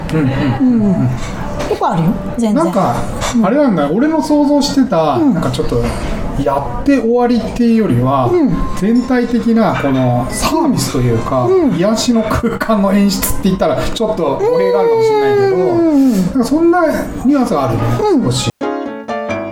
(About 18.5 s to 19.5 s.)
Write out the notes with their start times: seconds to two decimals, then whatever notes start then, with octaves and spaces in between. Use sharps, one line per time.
18.61 C#4 D#4 F4 G#4
18.86 A3 C#4
19.08 A3 D5 F5
19.29 G#1 E4 D7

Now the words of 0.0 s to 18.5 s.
うん、とかあるよ。全然。なんか、あれなんだ俺の想像してた、なんかちょっとやって終わりっていうよりは、全体的なこのサービスというか、癒しの空間の演出って言ったらちょっと語弊があるかもしれないけど、なんかそんなニュアンスがあるね、少し。